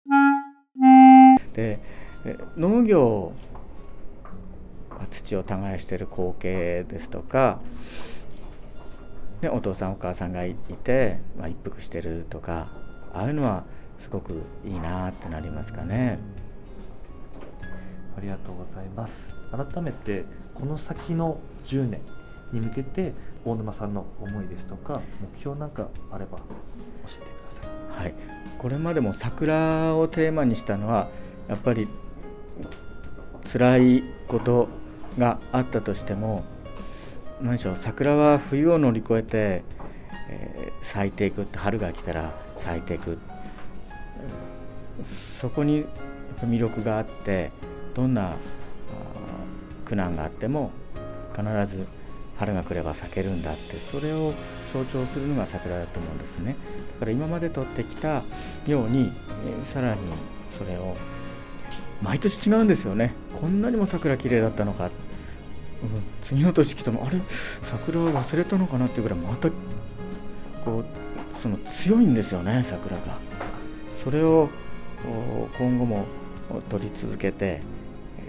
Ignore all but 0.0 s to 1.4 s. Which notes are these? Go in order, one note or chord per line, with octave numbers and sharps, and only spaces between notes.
C#4
C4